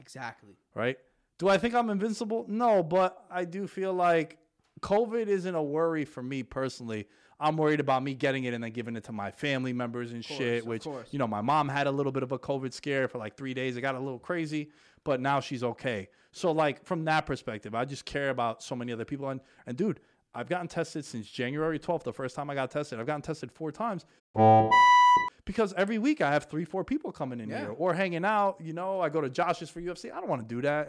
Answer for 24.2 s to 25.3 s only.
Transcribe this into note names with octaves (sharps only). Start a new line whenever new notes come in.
A2
B5